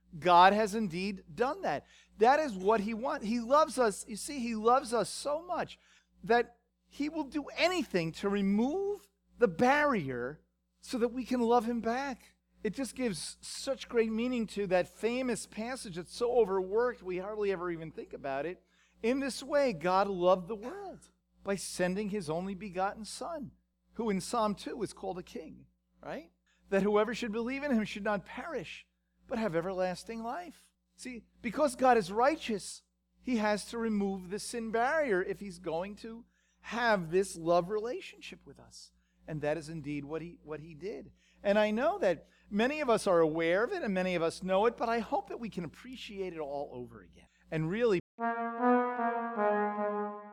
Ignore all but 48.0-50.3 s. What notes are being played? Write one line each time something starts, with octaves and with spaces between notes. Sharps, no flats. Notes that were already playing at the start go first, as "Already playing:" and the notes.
A#3
B3
A#3
G#3
G#3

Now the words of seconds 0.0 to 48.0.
God has indeed done that. That is what he wants he loves us you see he loves us so much that he will do anything to remove the barrier so that we can love him back. It just gives such great meaning to that famous passage that's so overworked we hardly ever even think about it in this way, God loved the world by sending his only begotten Son, who in Psalm 2 is called a king, right? That whoever should believe in him should not perish, but have everlasting life. See, because God is righteous, he has to remove the sin barrier if he's going to have this love relationship with us. And that is indeed what he, what he did. And I know that many of us are aware of it and many of us know it, but I hope that we can appreciate it all over again and really